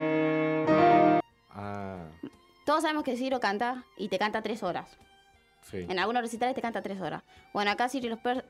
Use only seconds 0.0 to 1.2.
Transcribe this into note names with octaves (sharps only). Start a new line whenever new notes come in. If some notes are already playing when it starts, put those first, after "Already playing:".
Already playing: D#3 C#4
D#3 G3 D#4
F4
D#4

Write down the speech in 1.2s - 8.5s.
Ah, Todos sabemos que Ciro canta y te canta tres horas. sí. En algunos recitales te canta tres horas. Bueno, acá Ciro y los per...